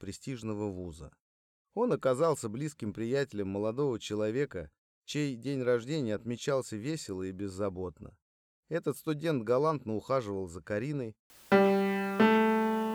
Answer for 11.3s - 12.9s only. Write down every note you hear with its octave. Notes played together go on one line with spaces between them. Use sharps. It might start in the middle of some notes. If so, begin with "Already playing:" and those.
G3
A3